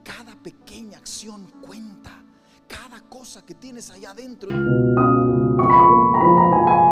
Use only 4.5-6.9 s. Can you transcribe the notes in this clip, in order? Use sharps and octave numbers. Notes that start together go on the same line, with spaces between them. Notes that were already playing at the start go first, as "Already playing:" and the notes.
Already playing: C#2 F6
B2
C#4 D#6
C#2
F2 C#6
B5
C#6
A#3
A#5
F3 B5
A#5
F3 G#5
G#5